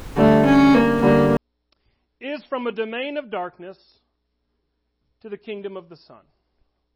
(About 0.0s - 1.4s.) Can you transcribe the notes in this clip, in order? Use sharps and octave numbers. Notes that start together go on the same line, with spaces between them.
D3 G3 A3 D4
C#4
A#3
D3 G3 A#3 D4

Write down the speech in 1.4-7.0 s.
is from a domain of darkness to the kingdom of the Son.